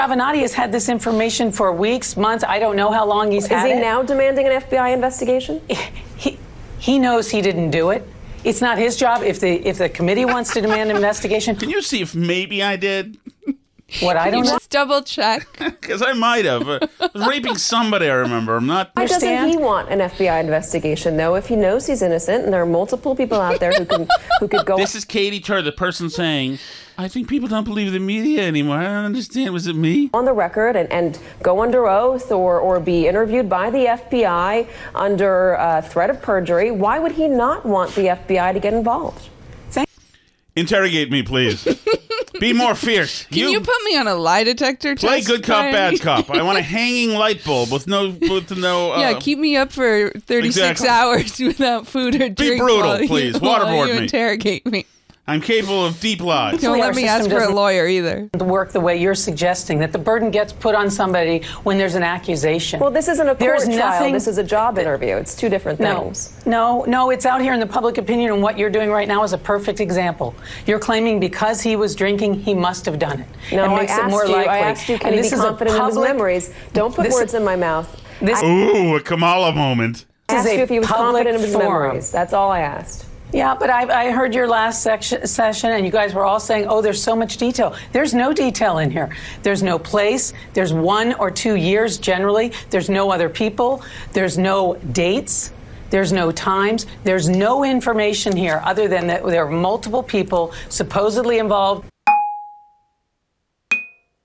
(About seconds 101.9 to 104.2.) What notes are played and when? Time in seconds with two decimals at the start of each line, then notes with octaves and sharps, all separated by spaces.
102.07 G#5
103.71 D#7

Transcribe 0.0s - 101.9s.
Avenatti has had this information for weeks, months. I don't know how long he's Is had he it. now demanding an FBI investigation? He, he knows he didn't do it. It's not his job. If the if the committee wants to demand an investigation, Can you see if maybe I did? What I don't know. Just double check. Because I might have. Uh, I was raping somebody. I remember. I'm not. Why doesn't he want an FBI investigation, though, if he knows he's innocent and there are multiple people out there who can who could go This is Katy Tur, the person saying, "I think people don't believe the media anymore." I don't understand. Was it me? on the record and, and go under oath or, or be interviewed by the FBI under uh, threat of perjury? Why would he not want the FBI to get involved? Interrogate me, please. Be more fierce. Can you, put me on a lie detector test? play good cop, Brian? bad cop. I want a hanging light bulb with no with no. Uh, yeah, keep me up for 36 Exactly. hours without food or drink. Be brutal, while you- please. while Waterboard you me. interrogate me. I'm capable of deep lies. Don't let me ask for a lawyer either. Work the way you're suggesting that the burden gets put on somebody when there's an accusation. Well, this isn't a court There's trial. nothing- This is a job interview. It's two different things. no, no. no, It's out here in the public opinion, and what you're doing right now is a perfect example. You're claiming because he was drinking, he must have done it. No, it I makes asked it more you. likely. I asked you, can And he this be is a confident in his memories? Don't put this- words in my mouth. This, Ooh, a Kamala moment. I asked is a you if he was confident in his forum. memories. That's all I asked. Yeah, but I, I heard your last section, session, and you guys were all saying, "Oh, there's so much detail." There's no detail in here. There's no place. There's one or two years generally. There's no other people. There's no dates. There's no times. There's no information here other than that there are multiple people supposedly involved.